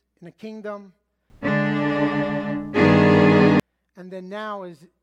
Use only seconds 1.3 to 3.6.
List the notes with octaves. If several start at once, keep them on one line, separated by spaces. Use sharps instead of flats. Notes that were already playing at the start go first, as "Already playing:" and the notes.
D3 G#3 D4
G2 D#3 B3 D4 G#4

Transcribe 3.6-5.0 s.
and then now is